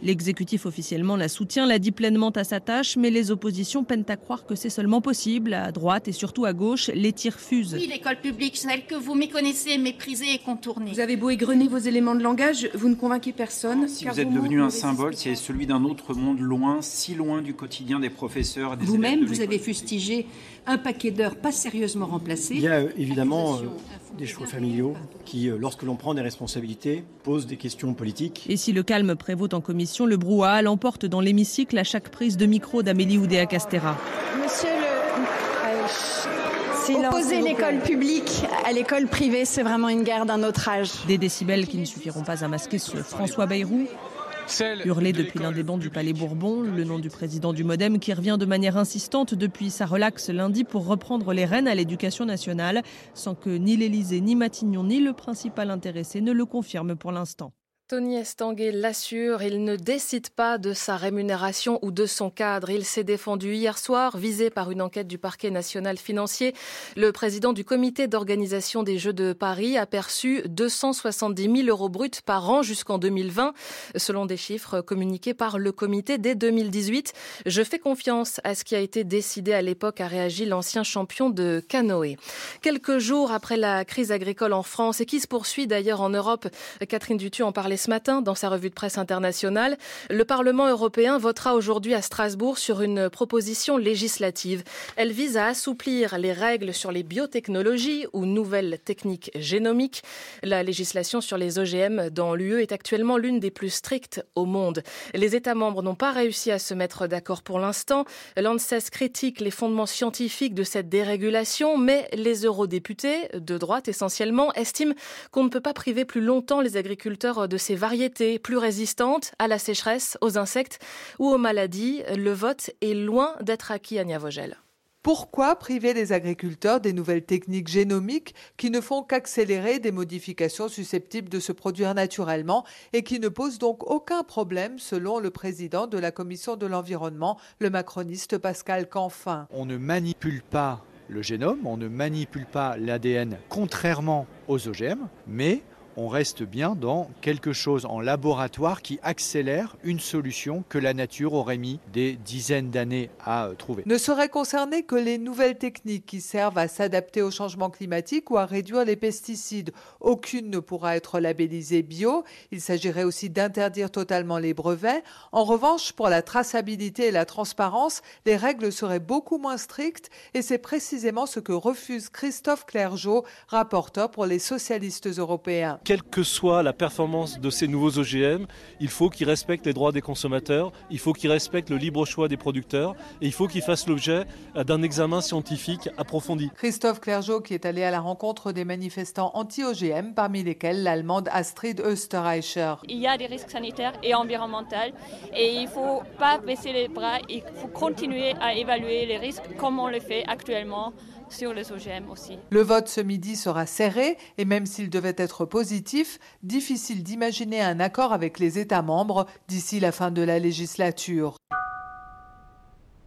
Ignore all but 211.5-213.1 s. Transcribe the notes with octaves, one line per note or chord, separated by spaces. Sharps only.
F#5 D6 D#6 F#6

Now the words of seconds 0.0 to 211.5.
L'exécutif officiellement la soutient, la dit pleinement à sa tâche, mais les oppositions peinent à croire que c'est seulement possible. À droite et surtout à gauche, les tirs fusent. Oui, l'école publique, celle que vous méconnaissez, méprisez et contournez. Vous avez beau égrener vos éléments de langage, vous ne convainquez personne. Si vous êtes devenu un symbole, c'est celui d'un autre monde loin, si loin du quotidien des professeurs. Vous-même, vous avez fustigé un paquet d'heures pas sérieusement remplacées. Il y a évidemment euh, des choix familiaux qui, euh, lorsque l'on prend des responsabilités, posent des questions politiques. Et si le calme prévaut en commission, le brouhaha l'emporte dans l'hémicycle à chaque prise de micro d'Amélie Oudéa Castera. Monsieur le... Opposer l'école publique à l'école privée, c'est vraiment une guerre d'un autre âge. Des décibels qui ne suffiront pas à masquer ce François Bayrou, Hurlé depuis l'un des bancs du Palais Bourbon, le nom du président du Modem qui revient de manière insistante depuis sa relaxe lundi pour reprendre les rênes à l'éducation nationale, sans que ni l'Élysée, ni Matignon, ni le principal intéressé ne le confirment pour l'instant. Tony Estanguet l'assure, il ne décide pas de sa rémunération ou de son cadre. Il s'est défendu hier soir, visé par une enquête du parquet national financier. Le président du comité d'organisation des Jeux de Paris a perçu 270 000 euros bruts par an jusqu'en 2020, selon des chiffres communiqués par le comité dès 2018. Je fais confiance à ce qui a été décidé à l'époque, a réagi l'ancien champion de canoë. Quelques jours après la crise agricole en France et qui se poursuit d'ailleurs en Europe, Catherine Dutu en parlait ce matin dans sa revue de presse internationale. Le Parlement européen votera aujourd'hui à Strasbourg sur une proposition législative. Elle vise à assouplir les règles sur les biotechnologies ou nouvelles techniques génomiques. La législation sur les OGM dans l'UE est actuellement l'une des plus strictes au monde. Les États membres n'ont pas réussi à se mettre d'accord pour l'instant. L'ANSES critique les fondements scientifiques de cette dérégulation, mais les eurodéputés, de droite essentiellement, estiment qu'on ne peut pas priver plus longtemps les agriculteurs de ces ces variétés plus résistantes à la sécheresse, aux insectes ou aux maladies. Le vote est loin d'être acquis à Niavogel. Pourquoi priver les agriculteurs des nouvelles techniques génomiques qui ne font qu'accélérer des modifications susceptibles de se produire naturellement et qui ne posent donc aucun problème selon le président de la commission de l'environnement, le macroniste Pascal Canfin? On ne manipule pas le génome, on ne manipule pas l'ADN contrairement aux OGM, mais on reste bien dans quelque chose en laboratoire qui accélère une solution que la nature aurait mis des dizaines d'années à euh, trouver. Ne seraient concernées que les nouvelles techniques qui servent à s'adapter au changement climatique ou à réduire les pesticides. Aucune ne pourra être labellisée bio. Il s'agirait aussi d'interdire totalement les brevets. En revanche, pour la traçabilité et la transparence, les règles seraient beaucoup moins strictes et c'est précisément ce que refuse Christophe Clergeau, rapporteur pour les socialistes européens. Quelle que soit la performance de ces nouveaux OGM, il faut qu'ils respectent les droits des consommateurs, il faut qu'ils respectent le libre choix des producteurs et il faut qu'ils fassent l'objet d'un examen scientifique approfondi. Christophe Clergeau qui est allé à la rencontre des manifestants anti-OGM, parmi lesquels l'allemande Astrid Österreicher. Il y a des risques sanitaires et environnementaux et il ne faut pas baisser les bras, il faut continuer à évaluer les risques comme on le fait actuellement sur les OGM aussi. Le vote ce midi sera serré et même s'il devait être positif, difficile d'imaginer un accord avec les États membres d'ici la fin de la législature.